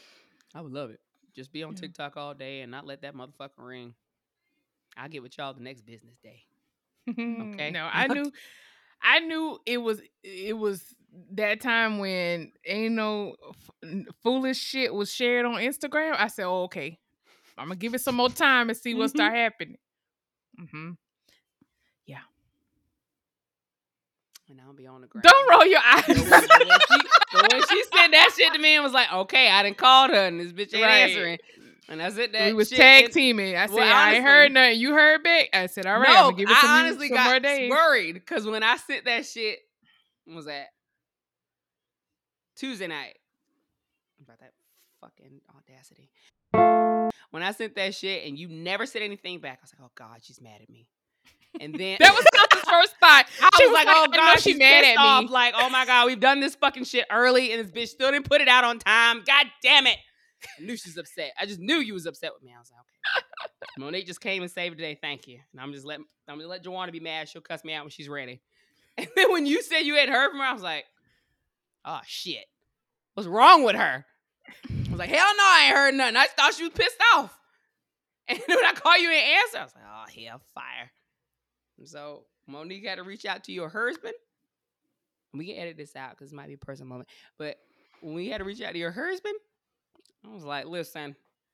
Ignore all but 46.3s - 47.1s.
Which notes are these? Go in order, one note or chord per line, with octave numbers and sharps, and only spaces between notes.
A3 F4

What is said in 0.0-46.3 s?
I would love it. Just be on Yeah. TikTok all day and not let that motherfucker ring. I'll get with y'all the next business day. okay. No, I knew. I knew it was. It was that time when ain't no f- foolish shit was shared on Instagram. I said, oh, "Okay, I'm gonna give it some more time and see what Mhm. start happening." Mm-hmm. And I'll be on the ground. Don't roll your eyes. But when, she, when she sent that shit to me and was like, okay, I didn't call her and this bitch ain't Right. answering. And I said that we was shit tag teaming. I said, Well, I ain't honestly- heard nothing. You heard back. I said, all right, no, I'm give it some, I honestly some got worried because when I sent that shit, was that Tuesday night. About that fucking audacity.